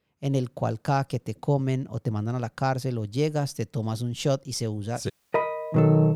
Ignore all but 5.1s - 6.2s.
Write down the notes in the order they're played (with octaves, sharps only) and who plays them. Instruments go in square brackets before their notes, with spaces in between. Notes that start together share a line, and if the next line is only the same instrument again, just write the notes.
[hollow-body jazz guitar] A#4 D#5 B5
[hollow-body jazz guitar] B2 F#3 A4 [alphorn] D#3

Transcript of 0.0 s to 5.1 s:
en el cual cada que te comen o te mandan a la cárcel o llegas, te tomas un shot y se usa Sí.